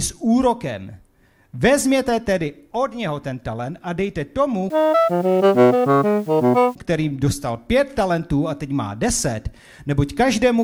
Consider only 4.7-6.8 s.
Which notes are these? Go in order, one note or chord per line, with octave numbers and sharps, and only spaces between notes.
D#4
E5
F3
F#3
G3
B2
B3
C#3
G#3
D#3
B2
B3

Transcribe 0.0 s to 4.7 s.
s úrokem. Vezměte tedy od něho ten talent a dejte tomu,